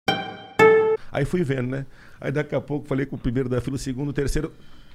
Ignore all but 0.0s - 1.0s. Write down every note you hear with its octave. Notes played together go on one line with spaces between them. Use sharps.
G5
A4